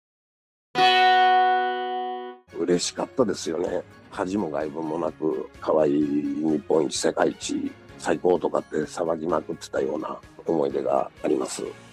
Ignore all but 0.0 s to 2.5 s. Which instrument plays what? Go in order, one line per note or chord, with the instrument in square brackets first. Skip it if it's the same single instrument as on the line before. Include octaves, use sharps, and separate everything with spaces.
[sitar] B3 F#4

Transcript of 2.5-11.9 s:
嬉しかったですよね。恥も外聞もなく、河合日本一世界一最高とかって騒ぎまくってたような思い出があります。